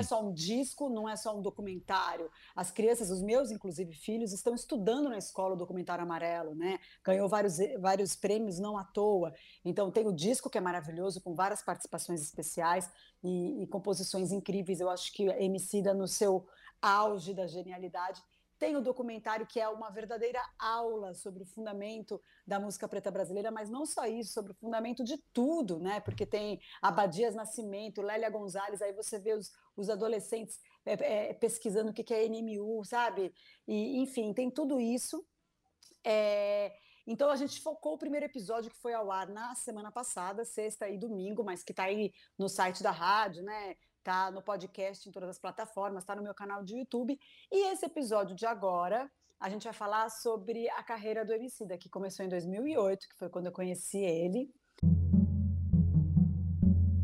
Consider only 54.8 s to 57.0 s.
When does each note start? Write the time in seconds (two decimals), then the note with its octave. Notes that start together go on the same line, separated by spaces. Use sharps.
54.82 F2 C#3 E3 F#3
55.13 F#3 G#3
55.73 F2 C#3 E3 F#3
55.94 D#3 F3
56.16 E3 F#3
56.62 F2 C#3 F#3 G#3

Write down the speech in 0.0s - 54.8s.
é só um disco, não é só um documentário. As crianças, os meus, inclusive, filhos, estão estudando na escola o documentário amarelo, né? Ganhou vários, vários prêmios não à toa. Então tem o disco que é maravilhoso, com várias participações especiais e, e composições incríveis. Eu acho que a Emicida, no seu auge da genialidade, tem o documentário que é uma verdadeira aula sobre o fundamento da música preta brasileira, mas não só isso, sobre o fundamento de tudo, né? Porque tem Abadias Nascimento, Lélia Gonzalez, aí você vê os, os adolescentes é, é, pesquisando o que é NMU, sabe? E, enfim, tem tudo isso. É, então a gente focou o primeiro episódio que foi ao ar na semana passada, sexta e domingo, mas que está aí no site da rádio, né? Tá no podcast em todas as plataformas, tá no meu canal de YouTube. E esse episódio de agora, a gente vai falar sobre a carreira do Emicida, que começou em 2008, que foi quando eu conheci ele,